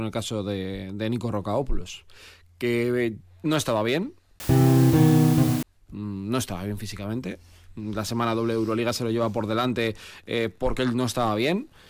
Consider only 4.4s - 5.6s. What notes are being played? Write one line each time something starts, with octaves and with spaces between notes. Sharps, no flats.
C3 E3
B2 D#3
C3
B2